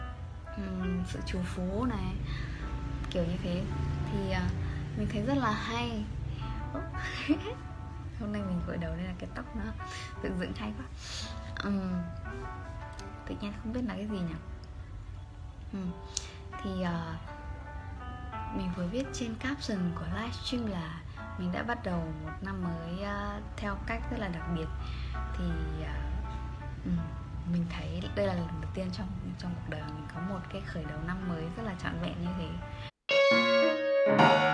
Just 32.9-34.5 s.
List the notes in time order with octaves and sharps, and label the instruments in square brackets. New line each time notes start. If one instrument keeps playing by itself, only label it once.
[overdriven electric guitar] C#5
[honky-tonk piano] A#2
D#4
G#2 C#3 G#3
D#2 F#5 A#5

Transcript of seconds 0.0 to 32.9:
um, sự trù phú này kiểu như thế. Thì uh, mình thấy rất là hay. Hôm nay mình gội đầu đây là cái tóc nó dựng dựng hay quá. Um, tự nhiên không biết là cái gì nhỉ? Um, thì uh, mình vừa viết trên caption của livestream là mình đã bắt đầu một năm mới uh, theo cách rất là đặc biệt. Thì uh, mình thấy đây là lần đầu tiên trong trong cuộc đời mình có một cái khởi đầu năm mới rất là trọn vẹn như thế.